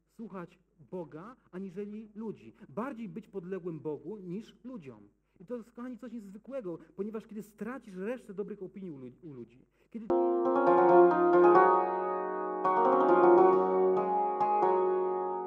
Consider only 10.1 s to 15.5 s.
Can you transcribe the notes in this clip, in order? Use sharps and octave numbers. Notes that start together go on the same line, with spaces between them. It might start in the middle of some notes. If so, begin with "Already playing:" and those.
Already playing: A#3 C4 F4
C4
C#4
F3 F4
F#3 F#4
F3 F4
D#4
F3 F4
G#3 G#4
F#3 F#4
F#3 F#4
A#3
C4
C#4
D#4
F3 F4
F#3 F#4
F#3 F#4
F#3 F#4
G#3 G#4
G#3 G#4
F#3 F#4